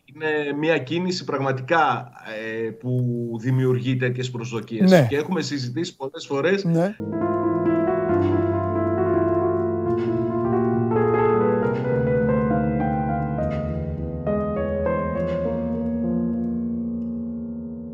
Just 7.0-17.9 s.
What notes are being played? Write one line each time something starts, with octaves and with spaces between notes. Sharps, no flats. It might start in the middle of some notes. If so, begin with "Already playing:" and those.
Already playing: G#2 E3 A3 A#4
E4
G#2 F4
E4
E3
E4
E3
F#4
G2 F4
E4
G2
F4
A3
E4
E3 F#4
F4
E4
F4
A3
F#4
A3
A#2 F4
E4
A#2
F4
A#2 G4
F#4
A#2
A4
G#4
A#3
G#4
A4
G3
B4
C3 A#4
B4
D2
B4
D2
C5
D#3 F5
D#3 G5
D2 F5
E2 D#5
E2
E2
G#3 D#5
E2 C#5
E2 C5
F3 C#5
A#3
A#3
F3
F3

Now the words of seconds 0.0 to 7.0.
Είναι μια κίνηση πραγματικά ε, που δημιουργεί τέτοιες προσδοκίες. Ναι. Και έχουμε συζητήσει πολλές φορές ναι.